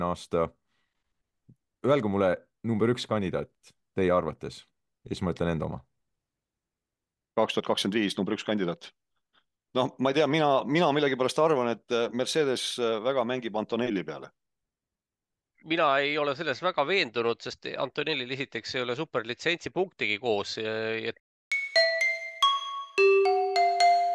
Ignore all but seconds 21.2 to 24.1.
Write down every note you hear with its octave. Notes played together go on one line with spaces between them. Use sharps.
C#7
E5
C7
C#6
G4
F#5
F5
F5